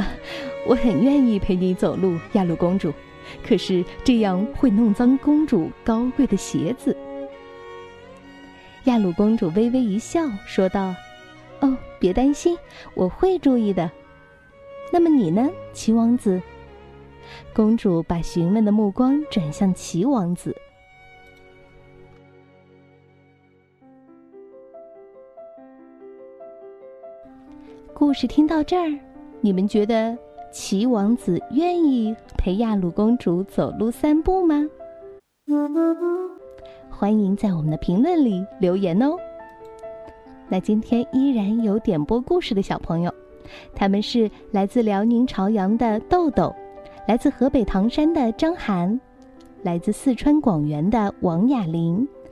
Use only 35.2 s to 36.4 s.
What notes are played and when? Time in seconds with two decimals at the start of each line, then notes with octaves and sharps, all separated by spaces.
35.48 D4
35.74 E4
36.00 F4
36.15 F#4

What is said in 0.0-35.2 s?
：“我很愿意陪你走路，亚鲁公主。”可是这样会弄脏公主高贵的鞋子。亚鲁公主微微一笑，说道：“哦，别担心，我会注意的。那么你呢，齐王子？”公主把询问的目光转向齐王子。故事听到这儿，你们觉得？齐王子愿意陪亚鲁公主走路散步吗？